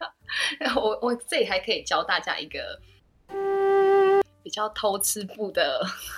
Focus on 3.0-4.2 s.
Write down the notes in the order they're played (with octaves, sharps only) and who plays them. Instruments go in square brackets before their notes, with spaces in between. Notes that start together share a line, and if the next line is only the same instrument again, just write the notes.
[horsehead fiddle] G4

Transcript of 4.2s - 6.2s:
比较偷吃步的